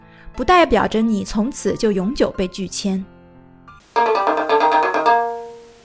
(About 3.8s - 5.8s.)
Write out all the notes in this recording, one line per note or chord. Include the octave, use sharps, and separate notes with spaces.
A#3
A3
G3
D#3
D#3
D3
D#3
D#3
F#3
D#3
A#3